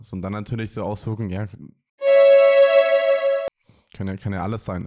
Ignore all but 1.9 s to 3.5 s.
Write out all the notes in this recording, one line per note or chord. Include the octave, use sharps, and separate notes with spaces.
C#5 E5